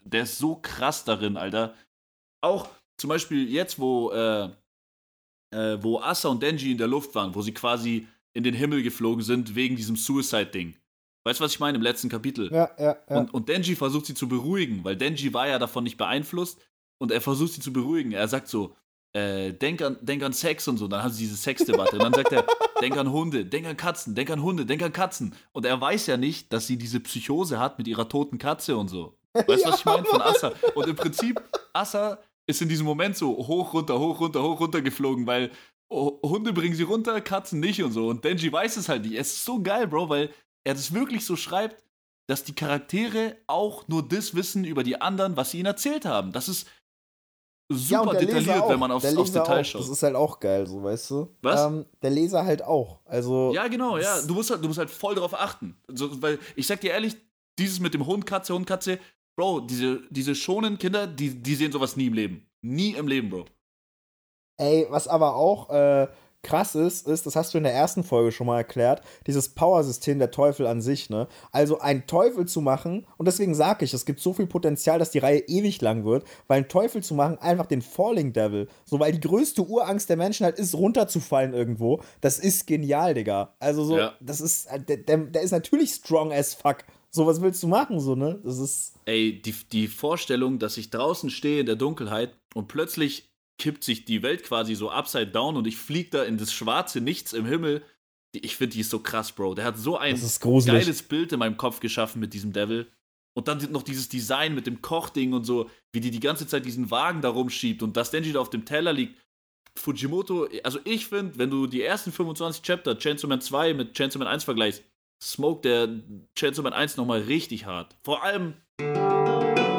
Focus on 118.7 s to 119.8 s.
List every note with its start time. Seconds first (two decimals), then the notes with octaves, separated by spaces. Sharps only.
118.79 D3
118.95 G3
119.10 D3
119.26 A#3
119.41 D3
119.56 F#3 B4